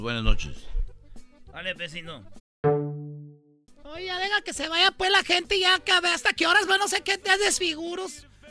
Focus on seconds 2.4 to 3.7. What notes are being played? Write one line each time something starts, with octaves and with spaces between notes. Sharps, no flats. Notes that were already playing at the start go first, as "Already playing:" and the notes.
D3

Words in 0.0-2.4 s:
Buenas noches. Vale, vecino.